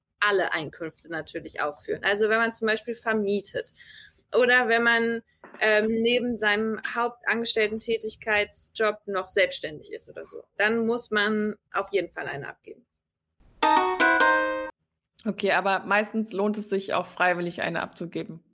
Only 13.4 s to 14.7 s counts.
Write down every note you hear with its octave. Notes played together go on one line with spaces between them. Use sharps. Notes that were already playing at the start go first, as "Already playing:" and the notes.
D#4 A5 A#5 D#6
F#4
E4 C5 F#5
D#4 C5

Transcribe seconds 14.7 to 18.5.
Okay, aber meistens lohnt es sich auch freiwillig eine abzugeben.